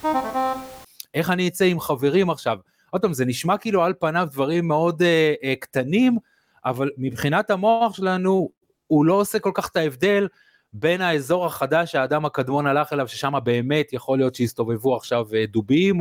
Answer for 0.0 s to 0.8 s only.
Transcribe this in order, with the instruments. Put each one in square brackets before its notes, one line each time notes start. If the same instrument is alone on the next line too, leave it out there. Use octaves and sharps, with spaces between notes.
[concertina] D#4
C4
A3
C4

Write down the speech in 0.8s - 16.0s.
איך אני אצא עם חברים עכשיו? עוד פעם, זה נשמע כאילו על פניו דברים מאוד uh, uh, קטנים, אבל מבחינת המוח שלנו הוא לא עושה כל כך את ההבדל בין האזור החדש שהאדם הקדמון הלך אליו, ששם באמת יכול להיות שיסתובבו עכשיו אה, דובים